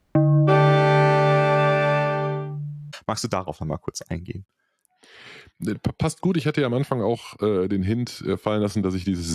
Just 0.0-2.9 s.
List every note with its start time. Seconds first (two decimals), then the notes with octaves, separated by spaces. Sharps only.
0.15 D3
0.48 A3 D4 G4